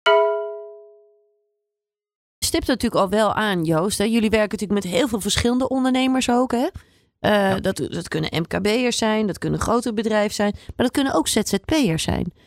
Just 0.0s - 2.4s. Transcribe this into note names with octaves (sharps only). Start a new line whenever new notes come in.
G#4 E5 B5 F6 C#7 F#7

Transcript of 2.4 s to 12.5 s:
stipt natuurlijk al wel aan, Joost. Hè? Jullie werken natuurlijk met heel veel verschillende ondernemers ook. Hè? Uh, ja. dat, dat kunnen MKB'ers zijn, dat kunnen grote bedrijven zijn, maar dat kunnen ook ZZP'ers zijn.